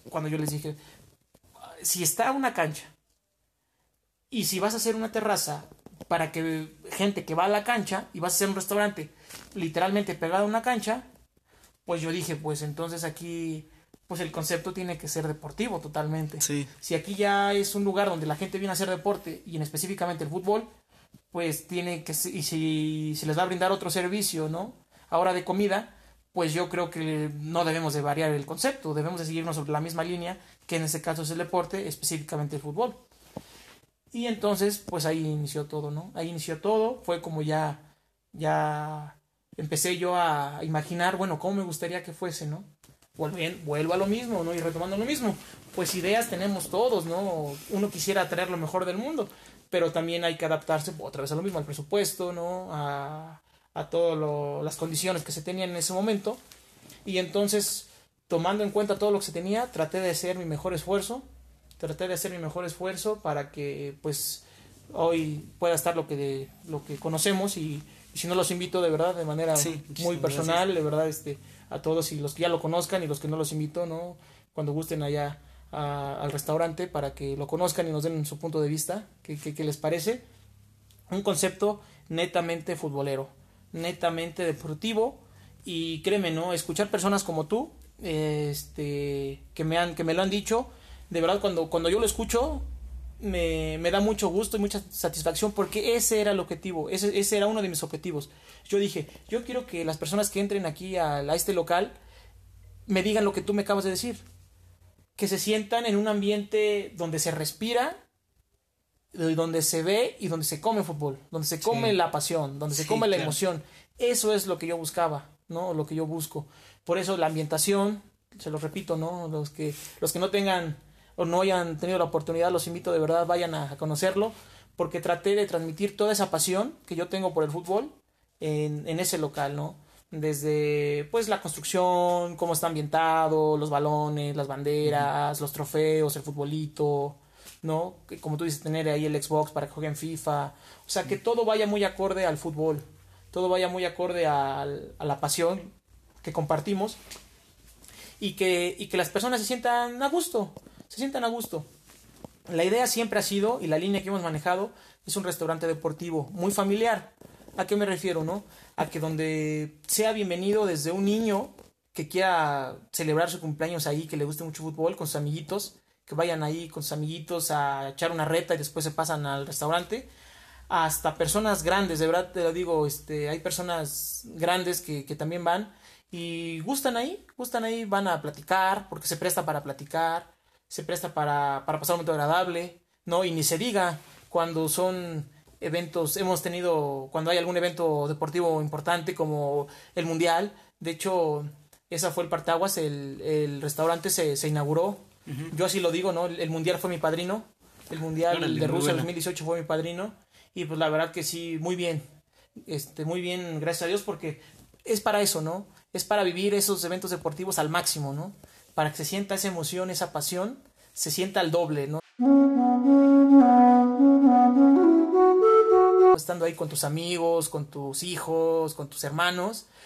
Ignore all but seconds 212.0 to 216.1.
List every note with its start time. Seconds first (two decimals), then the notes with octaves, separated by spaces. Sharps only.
212.19 B3
212.25 C#4
212.54 B3
212.83 C#4
213.28 C#4
213.40 B3
213.97 C#4
214.20 C#4
214.26 B3
214.54 C#4
214.76 F#4
214.83 E4
215.11 F#4
215.40 A4
215.69 F#4
215.98 F#4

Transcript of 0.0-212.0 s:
Cuando yo les dije, si está una cancha y si vas a hacer una terraza para que gente que va a la cancha y vas a hacer un restaurante literalmente pegado a una cancha, pues yo dije, pues entonces aquí, pues el concepto tiene que ser deportivo totalmente. Sí. Si aquí ya es un lugar donde la gente viene a hacer deporte y en específicamente el fútbol, pues tiene que, y si se les va a brindar otro servicio, ¿no? Ahora de comida, pues yo creo que no debemos de variar el concepto, debemos de seguirnos sobre la misma línea, que en este caso es el deporte, específicamente el fútbol. Y entonces, pues ahí inició todo, ¿no? Ahí inició todo, fue como ya, ya empecé yo a imaginar, bueno, cómo me gustaría que fuese, ¿no? Vuelvo, vuelvo a lo mismo, ¿no? Y retomando lo mismo, pues ideas tenemos todos, ¿no? Uno quisiera traer lo mejor del mundo, pero también hay que adaptarse otra vez a lo mismo, al presupuesto, ¿no? A, a todas las condiciones que se tenían en ese momento. Y entonces, tomando en cuenta todo lo que se tenía, traté de hacer mi mejor esfuerzo, traté de hacer mi mejor esfuerzo para que pues hoy pueda estar lo que de, lo que conocemos y, si no los invito de verdad de manera muy personal de verdad este a todos y los que ya lo conozcan y los que no los invito no cuando gusten allá al restaurante para que lo conozcan y nos den su punto de vista qué, qué les parece. Un concepto netamente futbolero netamente deportivo y créeme no escuchar personas como tú este que me han que me lo han dicho de verdad cuando, cuando yo lo escucho me, me, da mucho gusto y mucha satisfacción porque ese era el objetivo, ese, ese, era uno de mis objetivos. Yo dije, yo quiero que las personas que entren aquí a, a este local me digan lo que tú me acabas de decir, que se sientan en un ambiente donde se respira, donde se ve y donde se come fútbol, donde se come la pasión, donde se come la emoción. Eso es lo que yo buscaba, ¿no? Lo que yo busco. Por eso la ambientación, se lo repito, ¿no? Los que, los que no tengan o no hayan tenido la oportunidad, los invito de verdad, vayan a, conocerlo, porque traté de transmitir toda esa pasión que yo tengo por el fútbol en, en ese local, ¿no? Desde pues la construcción, cómo está ambientado, los balones, las banderas, los trofeos, el futbolito, ¿no? Como tú dices, tener ahí el Xbox para que jueguen FIFA. O sea, que todo vaya muy acorde al fútbol, todo vaya muy acorde a la pasión que compartimos y que, y que las personas se sientan a gusto se sientan a gusto. La idea siempre ha sido, y la línea que hemos manejado, es un restaurante deportivo muy familiar. ¿A qué me refiero, no? A que donde sea bienvenido desde un niño que quiera celebrar su cumpleaños ahí, que le guste mucho fútbol, con sus amiguitos, que vayan ahí con sus amiguitos a echar una reta y después se pasan al restaurante, hasta personas grandes, de verdad te lo digo, este, hay personas grandes que, que también van y gustan ahí, gustan ahí, van a platicar, porque se presta para platicar, se presta para, para pasar un momento agradable, ¿no? Y ni se diga cuando son eventos, hemos tenido, cuando hay algún evento deportivo importante como el Mundial, de hecho, esa fue el partaguas, el, el restaurante se, se inauguró, yo así lo digo, ¿no? El, Mundial fue mi padrino, el Mundial de Rusia 2018 fue mi padrino, y pues la verdad que sí, muy bien, este, muy bien, gracias a Dios, porque es para eso, ¿no? Es para vivir esos eventos deportivos al máximo, ¿no? Para que se sienta esa emoción, esa pasión, se sienta al doble, ¿no?